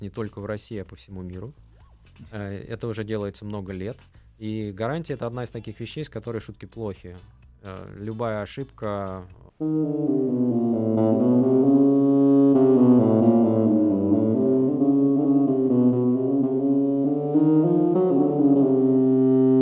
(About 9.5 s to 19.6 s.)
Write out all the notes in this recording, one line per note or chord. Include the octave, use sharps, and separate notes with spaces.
D#3
D3
C3
B2
A#2
A2
A2
C3
B2
C3
C#3
C3
B2
A2
A#2
A2
G#2
G2
A2
C3
D3
C#3
D3
C#3
C3
B2
B2
C3
C#3
C3
C#3
D3
D#3
F3
F#3
C#3
D3
C#3
C#3
C3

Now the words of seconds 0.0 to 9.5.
не только в России, а по всему миру. Это уже делается много лет. И гарантия это одна из таких вещей, с которой шутки плохи. Любая ошибка